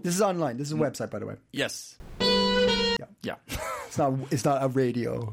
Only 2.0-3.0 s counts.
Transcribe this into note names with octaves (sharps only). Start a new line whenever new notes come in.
G3 A3 B4
A#4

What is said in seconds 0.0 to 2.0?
this is online. This is a website, by the way. Yes.